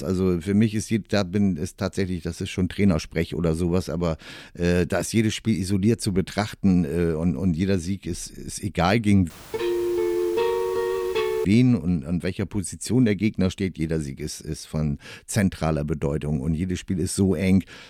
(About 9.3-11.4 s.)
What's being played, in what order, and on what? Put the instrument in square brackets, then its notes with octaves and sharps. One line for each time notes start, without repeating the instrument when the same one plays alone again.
[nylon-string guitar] A4
[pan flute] F4 [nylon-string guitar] A#4
[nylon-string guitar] A4
[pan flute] F#4 [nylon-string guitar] A#4
[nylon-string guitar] A#4
[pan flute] F#4 [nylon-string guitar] A4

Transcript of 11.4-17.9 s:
wen und an welcher Position der Gegner steht. Jeder Sieg ist, ist von zentraler Bedeutung. Und jedes Spiel ist so eng.